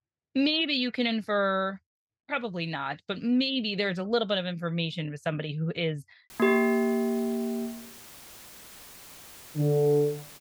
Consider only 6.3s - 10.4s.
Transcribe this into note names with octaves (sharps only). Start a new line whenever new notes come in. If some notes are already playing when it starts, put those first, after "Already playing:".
A#3 G4
D3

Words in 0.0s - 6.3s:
maybe you can infer, probably not, but maybe there's a little bit of information with somebody who is